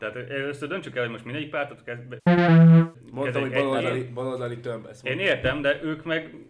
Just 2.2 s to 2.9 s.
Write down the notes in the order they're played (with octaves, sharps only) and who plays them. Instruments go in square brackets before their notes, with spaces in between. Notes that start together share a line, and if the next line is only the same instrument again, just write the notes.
[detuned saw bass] F3
F3
E3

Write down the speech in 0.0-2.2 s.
Tehát először döntsük el, hogy most mindegyik pártot kezd,